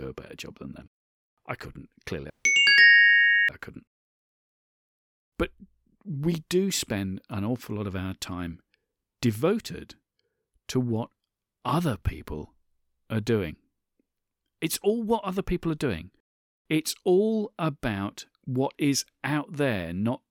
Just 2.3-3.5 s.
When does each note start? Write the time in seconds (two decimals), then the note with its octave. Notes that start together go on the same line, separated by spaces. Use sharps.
2.45 C#7
2.56 F7
2.67 G#6
2.78 A#6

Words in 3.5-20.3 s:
I couldn't. But we do spend an awful lot of our time devoted to what other people are doing. It's all what other people are doing. It's all about what is out there, not